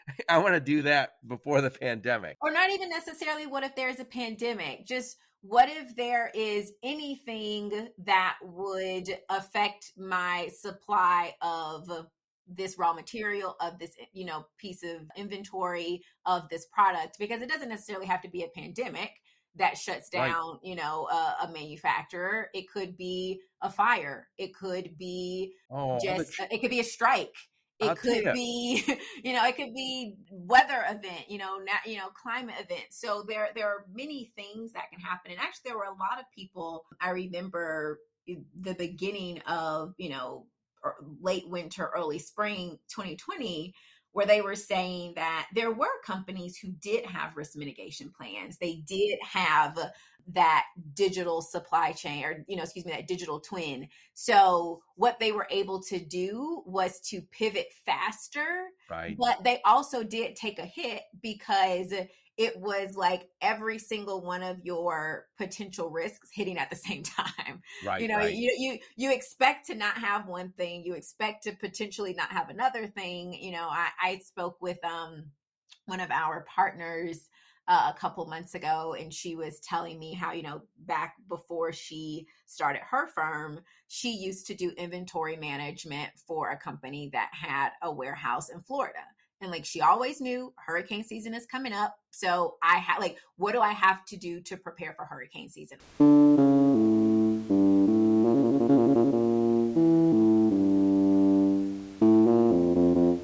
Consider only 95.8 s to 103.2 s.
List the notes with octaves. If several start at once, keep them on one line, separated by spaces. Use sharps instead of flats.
D3
C#3
A2
G2
A2
A#2
C#3
A#2
C#3
A#2
C#3
A#2
C#3
A#2
C#3
A#2
E3
A2
G2
A2
A#2
F2
F2
F2